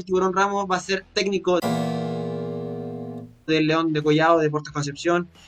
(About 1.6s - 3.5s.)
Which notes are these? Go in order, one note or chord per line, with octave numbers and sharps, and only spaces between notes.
E2 A#2 B5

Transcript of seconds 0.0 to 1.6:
Tiburón Ramos va a ser técnico